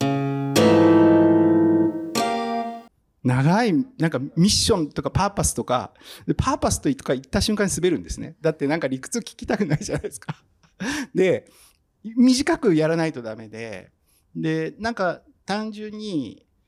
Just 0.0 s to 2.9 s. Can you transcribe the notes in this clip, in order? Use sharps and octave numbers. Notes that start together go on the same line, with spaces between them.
C#3
G#2 E3 F3 A3 D#4
A#3 G4 F5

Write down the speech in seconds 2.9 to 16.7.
長い、なんかミッションとかパーパスとか、パーパスとか言った瞬間に滑るんですね。だってなんか理屈聞きたくないじゃないですか。で、短くやらないとダメで、で、なんか単純に、